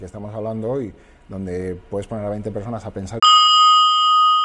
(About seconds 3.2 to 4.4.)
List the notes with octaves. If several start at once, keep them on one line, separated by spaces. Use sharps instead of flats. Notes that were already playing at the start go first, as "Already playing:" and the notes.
D#6 G7